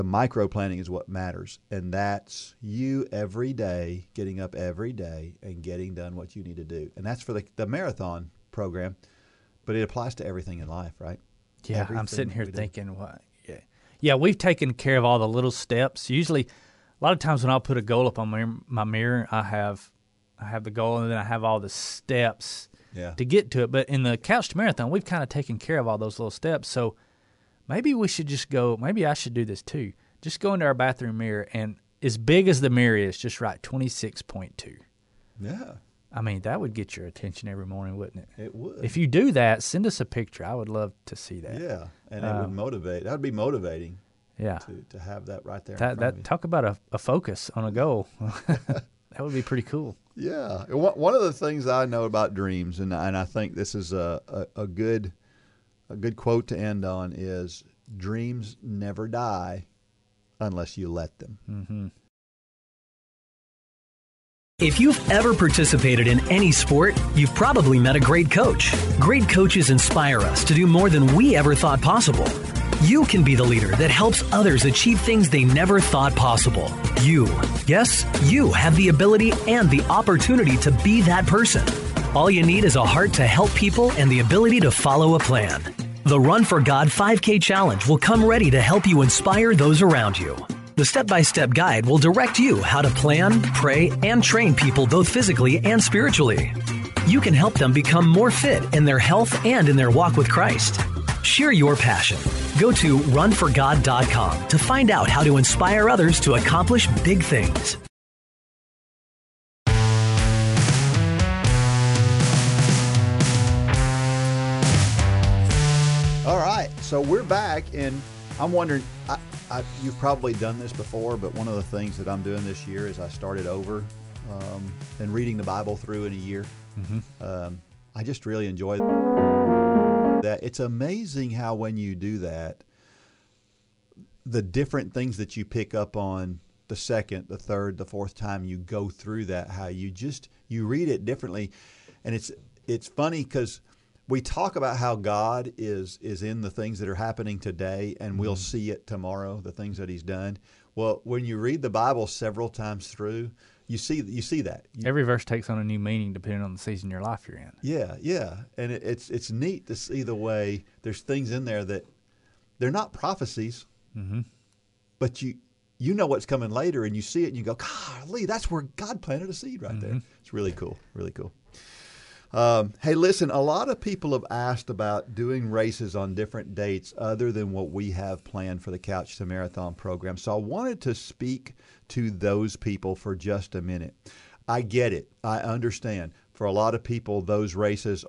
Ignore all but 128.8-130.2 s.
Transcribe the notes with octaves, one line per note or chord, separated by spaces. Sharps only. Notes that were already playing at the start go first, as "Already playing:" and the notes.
Already playing: G#3 A#3
C#4
B3
F#2
F3 A#3
G#3
C#4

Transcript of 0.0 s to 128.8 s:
micro planning is what matters and that's you every day getting up every day and getting done what you need to do and that's for the, the marathon program but it applies to everything in life, right? Yeah, I'm sitting here thinking, what? Yeah, yeah, we've taken care of all the little steps. Usually, a lot of times when I'll put a goal up on my, my mirror, I have, I have the goal, and then I have all the steps Yeah. to get to it. But in the couch to marathon, we've kind of taken care of all those little steps. So maybe we should just go. Maybe I should do this too. Just go into our bathroom mirror, and as big as the mirror is, just write twenty six point two. Yeah, I mean, that would get your attention every morning, wouldn't it? it would. If you do that, send us a picture. I would love to see that. yeah, and it would um, motivate. That would be motivating Yeah. to, to have that right there. That that talk about a, a focus on a goal. that would be pretty cool. Yeah, one one of the things I know about dreams, and and I think this is a, a, a good a good quote to end on is dreams never die unless you let them. Mm-hmm. If you've ever participated in any sport, you've probably met a great coach. Great coaches inspire us to do more than we ever thought possible. You can be the leader that helps others achieve things they never thought possible. You, yes, you have the ability and the opportunity to be that person. All you need is a heart to help people and the ability to follow a plan. The Run for God 5K Challenge will come ready to help you inspire those around you. The step by step guide will direct you how to plan, pray, and train people both physically and spiritually. You can help them become more fit in their health and in their walk with Christ. Share your passion. Go to runforgod.com to find out how to inspire others to accomplish big things. All right, so we're back, and I'm wondering. I, you've probably done this before, but one of the things that I'm doing this year is I started over um, and reading the Bible through in a year. Um, I just really enjoy